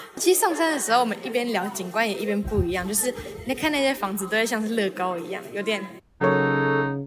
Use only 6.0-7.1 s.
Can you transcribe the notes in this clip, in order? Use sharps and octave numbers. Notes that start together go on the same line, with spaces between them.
C#3 F#3 A#3 D#4 A4 C#5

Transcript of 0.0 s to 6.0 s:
其实上山的时候，我们一边聊景观，也一边不一样。就是你看那些房子，都会像是乐高一样，有点